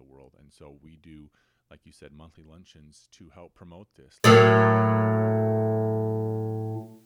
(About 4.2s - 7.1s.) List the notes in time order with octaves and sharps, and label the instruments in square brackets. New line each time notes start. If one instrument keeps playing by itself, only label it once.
[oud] A2 F#3 A#3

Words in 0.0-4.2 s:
the world. And so we do, like you said, monthly luncheons to help promote this.